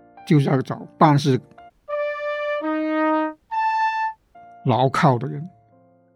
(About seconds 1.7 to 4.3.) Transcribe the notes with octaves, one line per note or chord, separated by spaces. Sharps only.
D5
D#4
A5